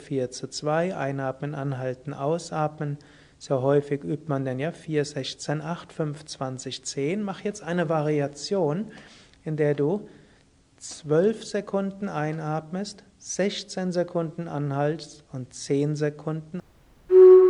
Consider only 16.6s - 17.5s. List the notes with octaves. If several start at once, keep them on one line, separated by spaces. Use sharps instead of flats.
F#4